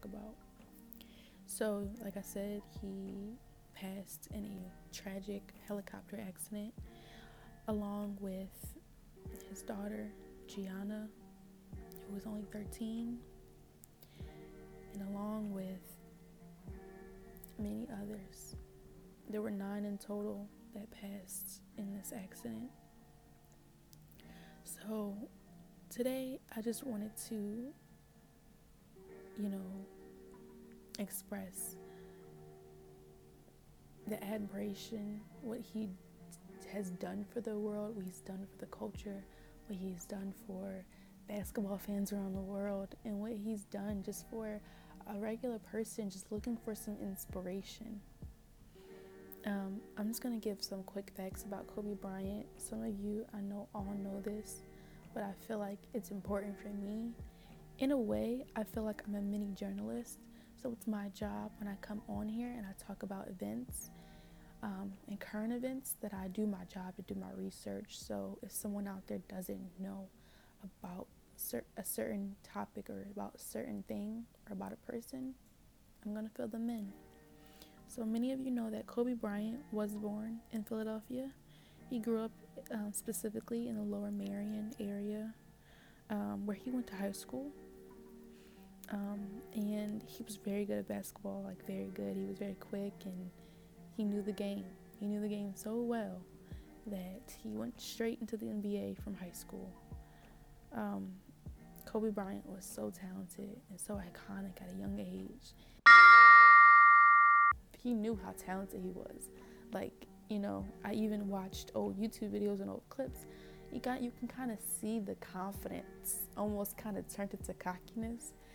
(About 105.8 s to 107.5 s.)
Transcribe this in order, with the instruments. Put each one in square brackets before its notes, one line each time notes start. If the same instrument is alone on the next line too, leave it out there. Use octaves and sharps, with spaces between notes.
[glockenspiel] D6 F6 A#6 C7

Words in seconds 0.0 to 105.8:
about. So, like I said, he passed in a tragic helicopter accident along with his daughter, Gianna, who was only 13, and along with many others. There were nine in total that passed in this accident. So today I just wanted to, you know, express the admiration, what he has done for the world, what he's done for the culture, what he's done for basketball fans around the world and what he's done just for a regular person just looking for some inspiration. Um, I'm just going to give some quick facts about Kobe Bryant. Some of you I know all know this, but I feel like it's important for me. In a way, I feel like I'm a mini journalist. So it's my job when I come on here and I talk about events. Um, in current events that I do my job to do my research. So if someone out there doesn't know about cer- a certain topic or about a certain thing or about a person, I'm going to fill them in. So many of you know that Kobe Bryant was born in Philadelphia. He grew up um, specifically in the Lower Merion area, um, where he went to high school. Um, and he was very good at basketball, like very good. He was very quick and he knew the game. He knew the game so well that he went straight into the NBA from high school. Um, Kobe Bryant was so talented and so iconic at a young age.